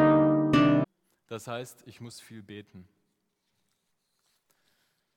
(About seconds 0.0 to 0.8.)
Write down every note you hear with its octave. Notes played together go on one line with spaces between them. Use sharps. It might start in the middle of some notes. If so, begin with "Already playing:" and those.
Already playing: D3 G3 A#3 D#4
C3 D#3 G3 D4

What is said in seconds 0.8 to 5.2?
das heißt, ich muss viel beten.